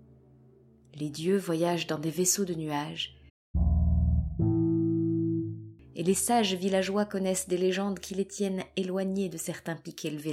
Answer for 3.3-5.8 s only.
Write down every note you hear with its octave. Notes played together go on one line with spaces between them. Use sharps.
D#1 A#1
A2 E3